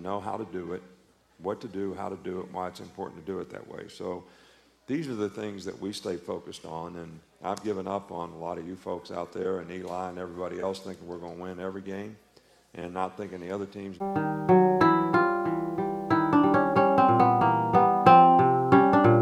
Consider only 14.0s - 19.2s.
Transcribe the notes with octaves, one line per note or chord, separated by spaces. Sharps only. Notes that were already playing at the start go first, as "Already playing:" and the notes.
Already playing: G3
D#3
F#3
E3 E4
G3 F4
E3
G3
D#3 E4
D4
G3
C#4
G3 C#4
C4
A#2
B3
E3 A#3
G3 B3
F3 C4
C3
G3 C#4
D4
A#2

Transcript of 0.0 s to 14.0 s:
know how to do it, what to do, how to do it, why it's important to do it that way? So these are the things that we stay focused on. And I've given up on a lot of you folks out there and Eli and everybody else thinking we're going to win every game and not thinking the other team's